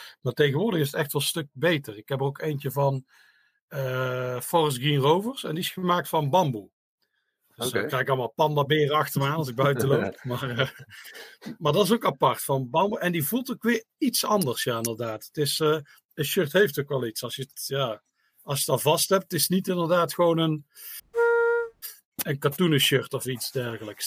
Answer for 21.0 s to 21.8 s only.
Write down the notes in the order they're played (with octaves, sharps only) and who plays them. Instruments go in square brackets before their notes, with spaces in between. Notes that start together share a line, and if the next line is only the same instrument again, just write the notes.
[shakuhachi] A#4